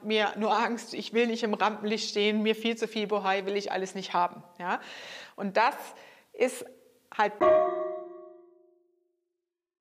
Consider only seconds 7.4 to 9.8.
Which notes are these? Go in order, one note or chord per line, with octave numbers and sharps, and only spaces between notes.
F4 F#4 D#5 F5 C#6 D6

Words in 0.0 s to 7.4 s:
mir nur Angst, ich will nicht im Rampenlicht stehen, mir viel zu viel Bohai will ich alles nicht haben. Ja? Und das ist halt